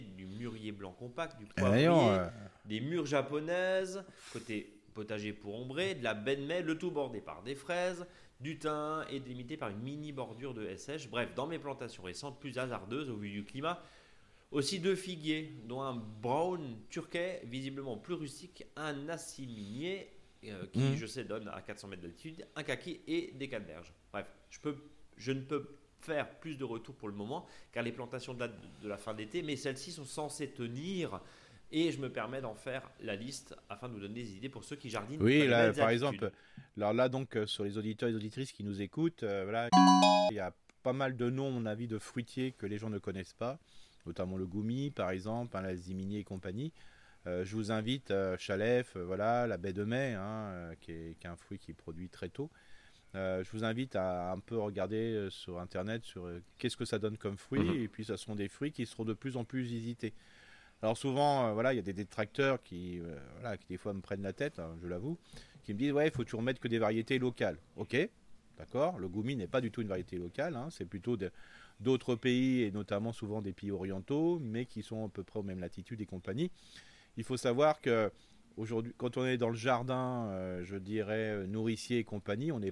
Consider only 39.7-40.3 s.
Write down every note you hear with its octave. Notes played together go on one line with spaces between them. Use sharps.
F#3 C#4 F#5 B5
F#5 B5
D#5 G#5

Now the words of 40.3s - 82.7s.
il y a pas mal de noms, à mon avis, de fruitiers que les gens ne connaissent pas, notamment le goumi, par exemple, hein, la zimini et compagnie. Euh, je vous invite, Chalef, voilà, la baie de mai, hein, qui, est, qui, est, un fruit qui produit très tôt. je vous invite à un peu regarder sur internet sur qu'est-ce que ça donne comme fruit, mhm. et puis ce sont des fruits qui seront de plus en plus visités. Alors souvent, euh, voilà, il y a des détracteurs qui, euh, voilà, qui des fois me prennent la tête, hein, je l'avoue, qui me disent ouais, il faut toujours mettre que des variétés locales. Ok, d'accord. Le goumi n'est pas du tout une variété locale, hein, c'est plutôt d'autres pays et notamment souvent des pays orientaux, mais qui sont à peu près aux mêmes latitudes et compagnie. Il faut savoir que aujourd'hui, quand on est dans le jardin, euh, je dirais nourricier et compagnie, on n'est